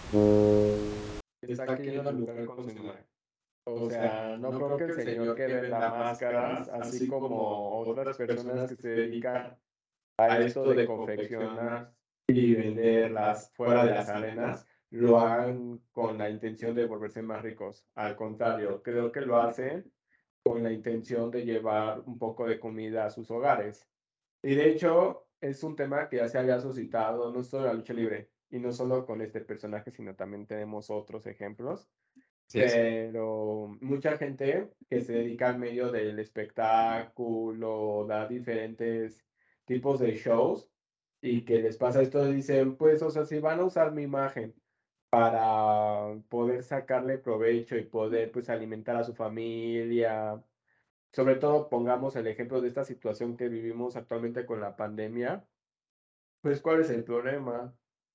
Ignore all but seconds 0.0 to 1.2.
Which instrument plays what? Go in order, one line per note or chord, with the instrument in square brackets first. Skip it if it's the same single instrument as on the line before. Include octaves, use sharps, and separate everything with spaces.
[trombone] G#2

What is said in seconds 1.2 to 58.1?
está queriendo lucrar con su imagen. O sea, no creo que el señor que venda máscaras, así como otras personas que se dedican a esto de confeccionar y venderlas fuera de las arenas, lo hagan con la intención de volverse más ricos. Al contrario, creo que lo hacen con la intención de llevar un poco de comida a sus hogares. Y de hecho, es un tema que ya se había suscitado no solo en la lucha libre, y no solo con este personaje, sino también tenemos otros ejemplos. Sí. Pero mucha gente que se dedica al medio del espectáculo, da diferentes tipos de shows y que les pasa esto, dicen, pues, o sea, si van a usar mi imagen para poder sacarle provecho y poder, pues, alimentar a su familia, sobre todo pongamos el ejemplo de esta situación que vivimos actualmente con la pandemia, pues, ¿cuál es el problema?